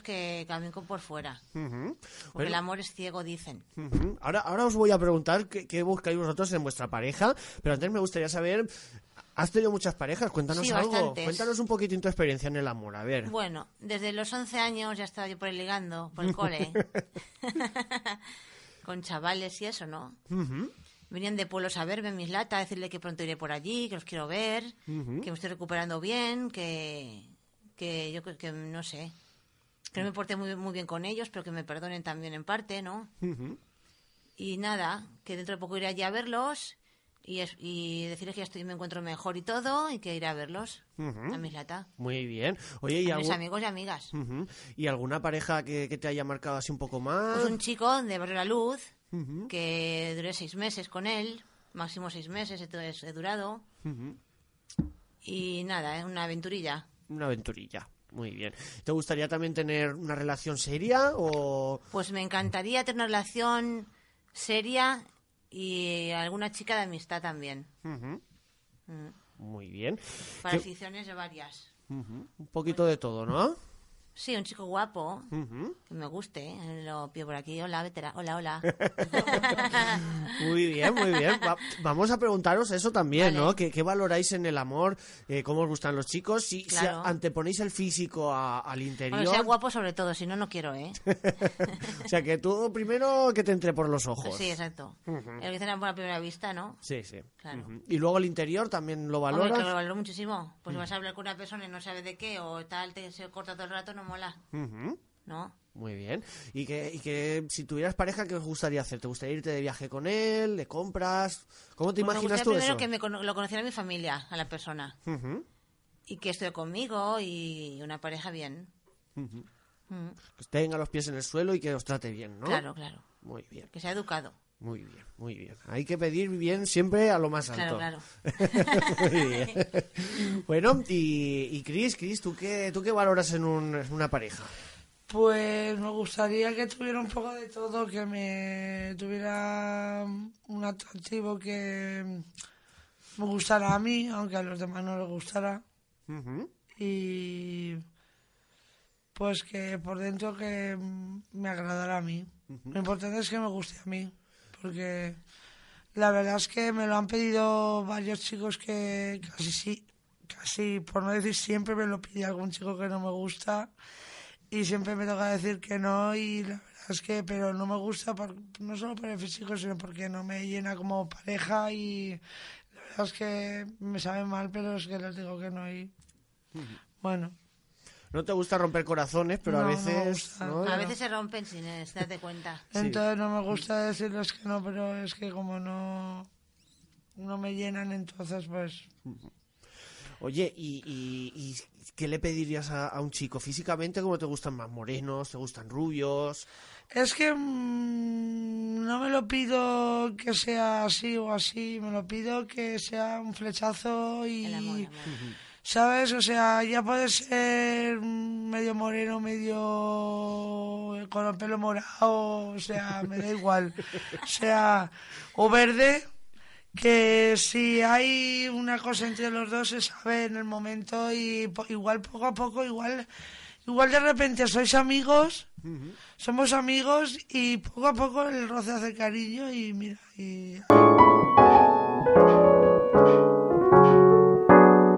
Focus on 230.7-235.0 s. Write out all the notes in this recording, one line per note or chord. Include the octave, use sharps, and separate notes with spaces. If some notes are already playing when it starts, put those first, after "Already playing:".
Already playing: A2 G#3 D4 F4 G#4 C#6
B5
B2 G#3 C#4 F#4 A4 G#5
A5
G#5
B4
F3 G#3 D4 G#4 C#5
D5
C#5
B4
C#5
D3 G#3 C#4 B4
F4
F#4
C#3 F#3 C#4 G#4
F#4
A4
F#3 B3 D4 G#4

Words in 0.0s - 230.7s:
que también por fuera. Ujú. Porque Bueno, el amor es ciego, dicen. Ahora, ahora os voy a preguntar qué, qué buscáis vosotros en vuestra pareja, pero antes me gustaría saber, ¿has tenido muchas parejas? Cuéntanos Sí, algo, bastantes. cuéntanos un poquitín tu experiencia en el amor, a ver. Bueno, desde los 11 años ya estaba yo por ahí ligando, por el cole. Con chavales y eso, ¿no? Venían de pueblos a verme en mis latas, a decirle que pronto iré por allí, que los quiero ver, que me estoy recuperando bien, que, que yo creo que no sé, que no me porté muy, muy bien con ellos, pero que me perdonen también en parte, ¿no? Y nada, que dentro de poco iré allí a verlos y, es- y decirles que ya estoy, me encuentro mejor y todo y que iré a verlos Ujú. a mis lata. Muy bien. Oye, ¿y, A mis amigos y amigas. ¿Y alguna pareja que, que te haya marcado así un poco más? Pues un chico de Barrio La Luz, que duré seis meses con él, máximo seis meses he, he durado. Y nada, es una aventurilla. Una aventurilla. Muy bien. ¿Te gustaría también tener una relación seria o...? Pues me encantaría tener una relación seria y alguna chica de amistad también. Ujú. Mm. Muy bien. Para ¿Qué- aficiones de varias. Ujú. Un poquito de todo, ¿no? Sí, un chico guapo, Ujú. que me guste. ¿eh? Lo pido por aquí. Hola, vetera. Hola, hola. Muy bien, muy bien. Va- vamos a preguntaros eso también, Vale. ¿no? ¿Qué, qué valoráis en el amor? Eh, ¿Cómo os gustan los chicos? Si, si Claro. anteponéis el físico a- al interior. Bueno, sea guapo sobre todo, si no, no quiero, ¿eh? o sea, que tú primero que te entre por los ojos. Sí, exacto. El que dicen por la primera vista, ¿no? Sí, sí. Claro. Ujú. Y luego el interior también lo Hombre, valoras. que lo valoro muchísimo. Pues si vas a hablar con una persona y no sabe de qué o tal, te se corta todo el rato, no mola. ¿no? Muy bien. ¿Y que, y que si tuvieras pareja, qué os gustaría hacer? ¿Te gustaría irte de viaje con él? ¿De compras? ¿Cómo te Pues me imaginas gustaría tú primero eso? que me lo conociera mi familia, a la persona. Y que esté conmigo y una pareja bien. Ujú. Mm, Que tenga los pies en el suelo y que os trate bien, ¿no? Claro, claro. Muy bien. Que sea educado. Muy bien, muy bien. Hay que pedir bien siempre a lo más alto. Claro, muy bien. bueno, y, y Cris, Cris, ¿tú qué, ¿tú qué valoras en, un- en una pareja? Pues me gustaría que tuviera un poco de todo, que me tuviera un atractivo que me gustara a mí, aunque a los demás no les gustara. Ujú. Y pues que por dentro que me agradara a mí. Lo importante es que me guste a mí, porque la verdad es que me lo han pedido varios chicos que casi sí, casi por no decir siempre me lo pide algún chico que no me gusta y siempre me toca decir que no y la verdad es que pero no me gusta por- no solo por el físico sino porque no me llena como pareja y la verdad es que me sabe mal pero es que les digo que no y bueno No te gusta romper corazones, pero a No, no me veces... gusta. ¿no? A veces se rompen sin darte cuenta. Sí. entonces no me gusta decirles que no pero es que como no no me llenan entonces pues Oye, ¿y, y, y qué le pedirías a, a un chico? ¿Físicamente cómo te gustan más morenos? ¿Te gustan rubios? Es que mm, no me lo pido que sea así o así, me lo pido que sea un flechazo y... El amor, amor. ¿Sabes? O sea, ya puede ser medio moreno, medio con el pelo morado, o sea, me da igual. O sea, o verde, que si hay una cosa entre los dos se sabe en el momento y po- igual poco a poco, igual, igual de repente sois amigos, somos amigos y poco a poco el roce hace cariño y mira, y